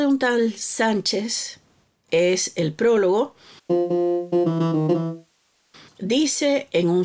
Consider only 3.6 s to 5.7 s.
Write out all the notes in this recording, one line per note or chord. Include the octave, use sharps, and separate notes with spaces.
F3
F3
F3
E3
E3
D#3
F3
E3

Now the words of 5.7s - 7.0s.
Dice en un